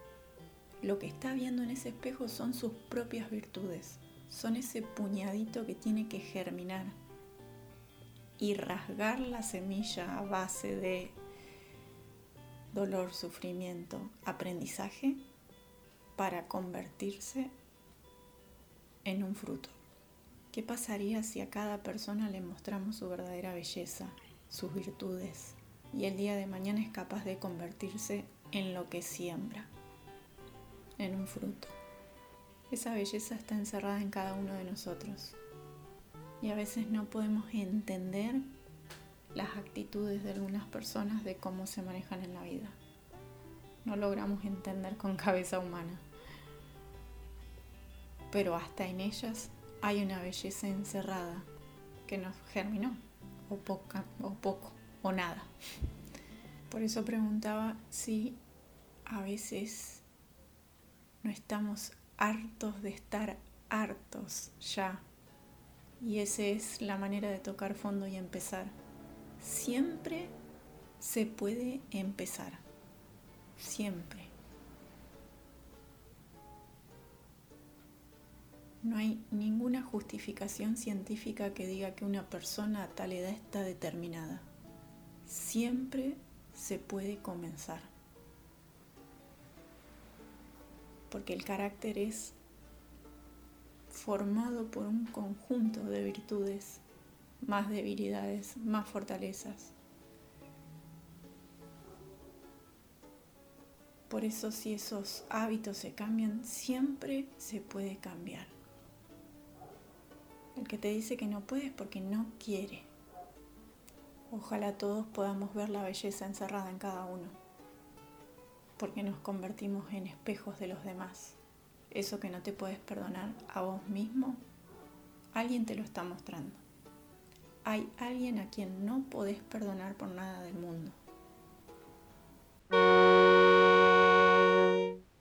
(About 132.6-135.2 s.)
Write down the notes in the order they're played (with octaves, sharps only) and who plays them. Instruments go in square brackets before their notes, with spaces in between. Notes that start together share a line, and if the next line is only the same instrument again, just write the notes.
[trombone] F#3 [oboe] F#4 [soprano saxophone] A#4